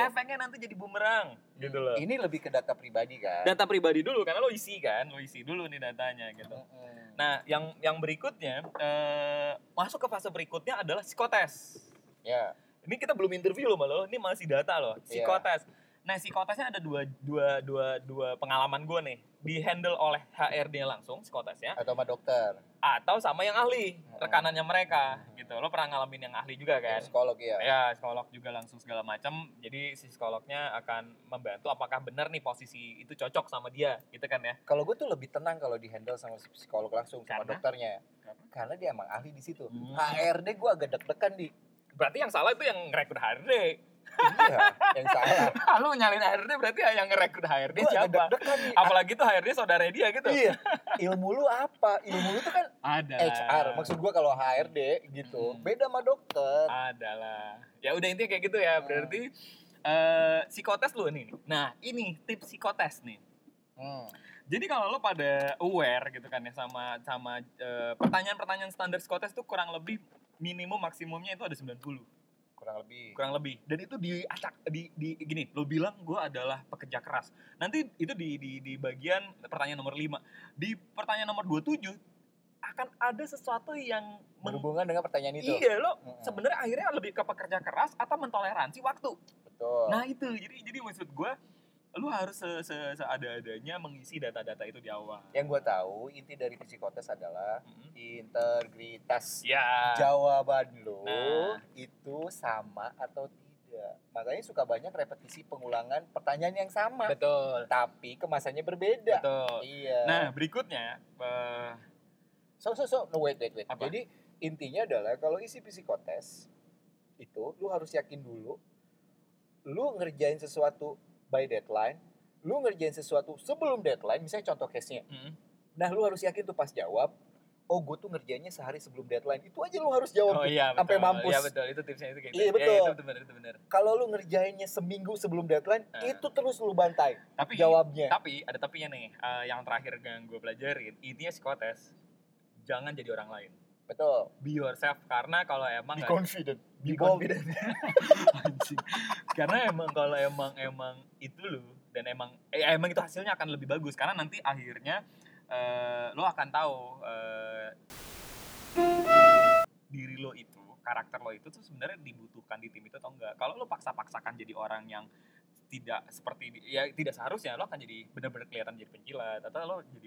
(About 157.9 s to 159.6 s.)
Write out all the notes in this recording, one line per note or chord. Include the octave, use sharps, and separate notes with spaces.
F4
E5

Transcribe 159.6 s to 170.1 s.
diri lo itu karakter lo itu tuh sebenarnya dibutuhkan di tim itu atau enggak kalau lo paksa-paksakan jadi orang yang tidak seperti ya tidak seharusnya lo akan jadi benar-benar kelihatan jadi penjilat atau lo jadi